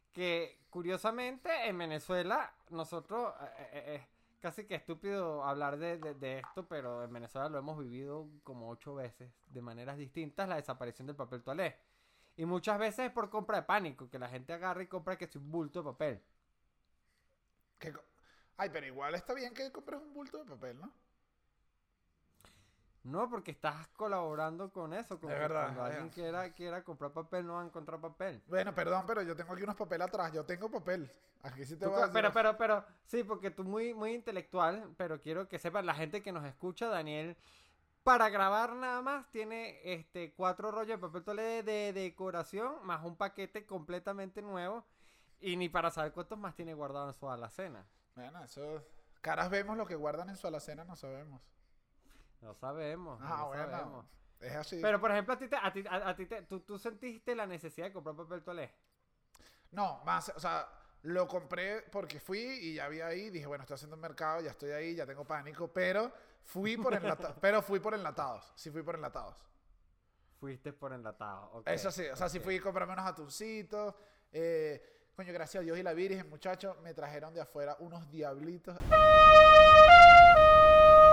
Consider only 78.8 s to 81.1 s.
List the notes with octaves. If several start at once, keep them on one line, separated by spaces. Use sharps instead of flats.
D#5
F5
D#5